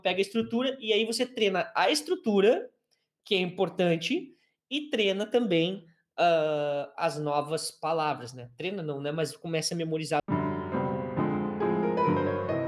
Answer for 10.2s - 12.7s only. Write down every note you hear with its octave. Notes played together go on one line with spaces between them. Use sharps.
F#2 D3 G3
C#2 B2 G3 C4
F2 D3 F3 G#3 C4
A2 F3 G#3 C4 G#4
A#4
B4
G2 D3 F#3 A#4
C5
C#5
C3 E3 D#5